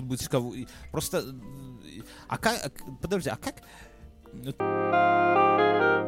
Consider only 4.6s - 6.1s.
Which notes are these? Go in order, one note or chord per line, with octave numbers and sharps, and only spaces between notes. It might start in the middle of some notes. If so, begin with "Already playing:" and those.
Already playing: G#2 F3 C4 D#4 G4
F4
G4
F4 G#4
G#4
G4 A#4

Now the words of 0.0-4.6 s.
быть, кого. Просто. А как. Подожди, а как. Вот